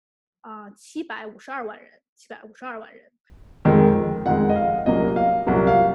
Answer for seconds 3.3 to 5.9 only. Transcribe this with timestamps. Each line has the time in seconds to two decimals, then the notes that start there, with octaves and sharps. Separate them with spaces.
3.65 F2 D#3 G#3
4.26 F2 D#3 G#3 F#5
4.49 D#5
4.56 F5
4.86 C2 A#2 F#3 A#3 D#5
5.16 F5
5.47 C2 A#2 F#3 A#3 F#5
5.67 F5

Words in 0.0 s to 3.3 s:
啊七百五十二万人，七百五十二万人。